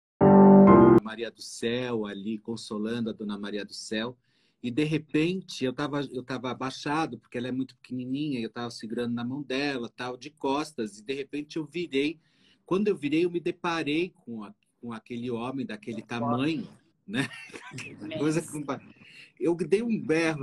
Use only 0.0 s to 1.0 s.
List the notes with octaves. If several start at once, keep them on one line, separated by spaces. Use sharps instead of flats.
G1 G2 D3 G3
C2 A#2 F3 C6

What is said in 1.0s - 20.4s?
Maria do Céu ali consolando a Dona Maria do Céu. E de repente eu estava eu tava abaixado, porque ela é muito pequenininha, eu estava segurando na mão dela, tal, de costas, e de repente eu virei. Quando eu virei, eu me deparei com, a, com aquele homem daquele tamanho né? Coisa com... Eu dei um berro